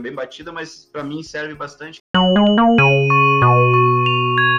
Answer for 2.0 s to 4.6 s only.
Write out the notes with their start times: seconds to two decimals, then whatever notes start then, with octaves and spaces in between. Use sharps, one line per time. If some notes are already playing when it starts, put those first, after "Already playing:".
2.14 F#3 F#7
2.36 G#3
2.47 F#7
2.58 A#3
2.78 C#3 D#7
3.10 C#6
3.42 B2 C#6
3.74 C#6
4.06 F7
4.38 G#6